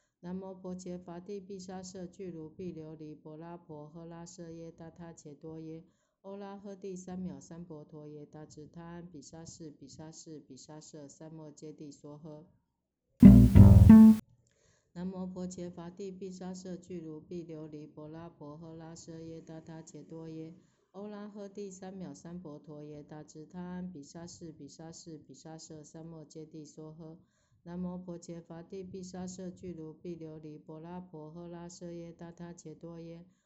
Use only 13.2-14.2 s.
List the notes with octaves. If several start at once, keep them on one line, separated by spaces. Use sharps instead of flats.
A#1 G3 B3
D#1 A#1 G2
A3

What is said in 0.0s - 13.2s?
南摩婆伽伐帝毗沙舍俱卢毕琉璃波拉婆诃拉舍耶达他且多耶。欧拉诃帝三藐三婆陀耶达直他安比沙士比沙士比沙舍三摩揭帝娑诃。